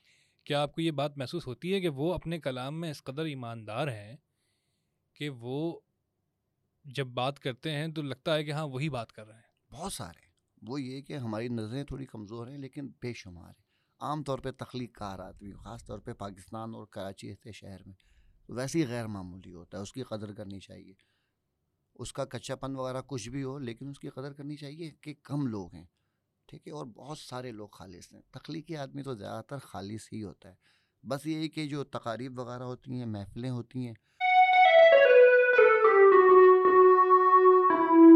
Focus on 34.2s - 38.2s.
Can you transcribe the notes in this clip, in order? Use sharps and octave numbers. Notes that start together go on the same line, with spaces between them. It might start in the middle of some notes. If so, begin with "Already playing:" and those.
Already playing: F#5
F#5
E5
E5
C#5
B4
B4
A4
G4
F#4
F#4
F#4
E4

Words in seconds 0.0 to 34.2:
کیا آپ کو یہ بات محسوس ہوتی ہے کہ وہ اپنے کلام میں اس قدر ایماندار ہیں کہ وہ جب بات کرتے ہیں تو لگتا ہے کہ ہاں وہی بات کر رہے ہیں؟ بہت سارے۔ وہ یہ کہ ہماری نظریں تھوڑی کمزور ہیں لیکن بے شمار ہیں۔ عام طور پہ تخلیق کار آدمی خاص طور پہ پاکستان اور کراچی ایسے شہر میں۔ ویسے ہی غیر معمولی ہوتا ہے، اس کی قدر کرنی چاہیے۔ اس کا کچا پن وغیرہ کچھ بھی ہو، لیکن اس کی قدر کرنی چاہیے کہ کم لوگ ہیں، ٹھیک ہے؟ اور بہت سارے لوگ خالص ہیں۔ تخلیقی آدمی تو زیادہ تر خالص ہی ہوتا ہے۔ بس یہی کہ جو تقاریب وغیرہ ہوتی ہیں، محفلیں ہوتی ہیں،